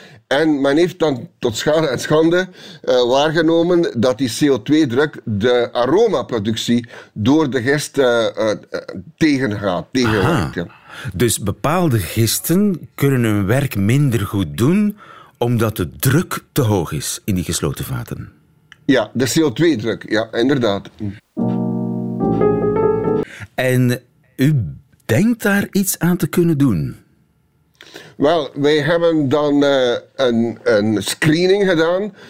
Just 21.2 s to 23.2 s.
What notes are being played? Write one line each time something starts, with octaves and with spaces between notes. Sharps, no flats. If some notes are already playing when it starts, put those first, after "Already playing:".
B2 F#3 A#3 D#4
A#1 A2 E3 A3 C#4 G4
G#4
G#4
A4
G#4
D#3 G#3 B3 A4